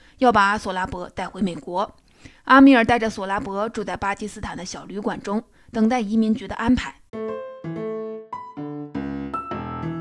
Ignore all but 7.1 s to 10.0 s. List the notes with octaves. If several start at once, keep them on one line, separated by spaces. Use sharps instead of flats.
A3
C5
E3
A3
B5
D3
C#2
E6
E1
E3